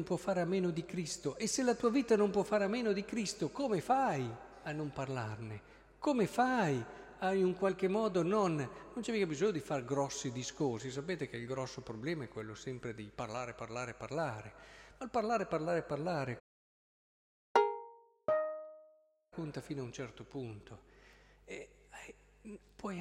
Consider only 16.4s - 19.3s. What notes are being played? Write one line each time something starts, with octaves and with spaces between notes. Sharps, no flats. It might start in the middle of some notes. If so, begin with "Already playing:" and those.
G#4 A#4
D#5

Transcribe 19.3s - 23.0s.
conta fino a un certo punto. E, e puoi